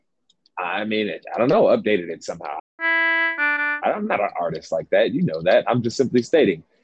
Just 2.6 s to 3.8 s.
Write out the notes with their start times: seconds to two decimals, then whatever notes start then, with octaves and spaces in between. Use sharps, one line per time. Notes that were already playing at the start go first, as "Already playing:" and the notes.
2.82 E4
3.39 D4
3.58 D4